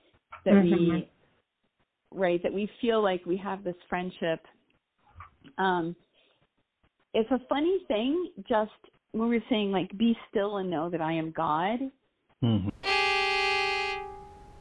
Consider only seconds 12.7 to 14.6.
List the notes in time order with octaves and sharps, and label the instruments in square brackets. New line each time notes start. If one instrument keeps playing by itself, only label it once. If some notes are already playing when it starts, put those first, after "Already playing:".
[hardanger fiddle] G4 G#4